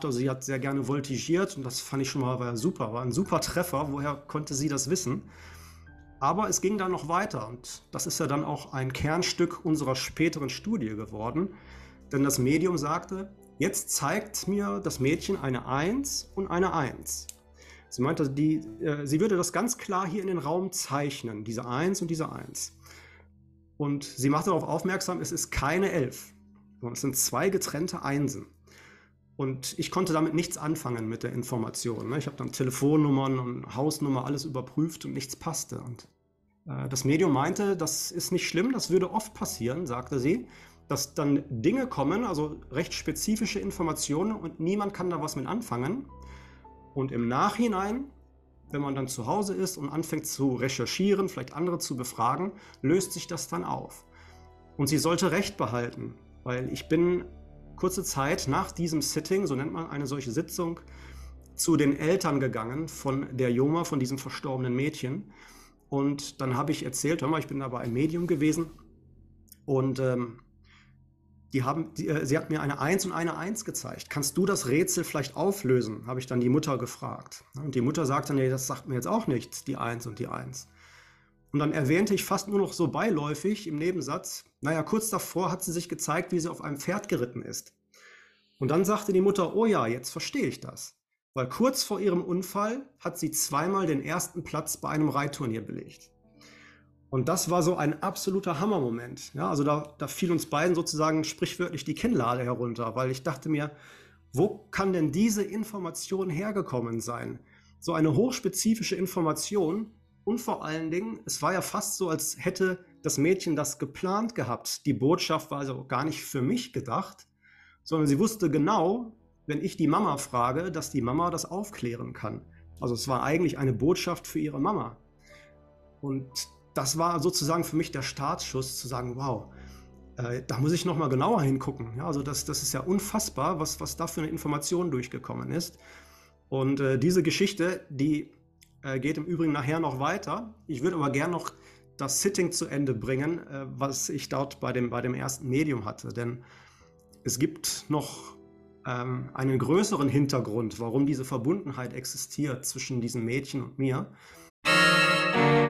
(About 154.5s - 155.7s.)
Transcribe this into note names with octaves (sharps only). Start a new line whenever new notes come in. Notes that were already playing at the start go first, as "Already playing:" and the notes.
D#3 F3 C#5 D#5 E6 F6
D3 F#3 A#3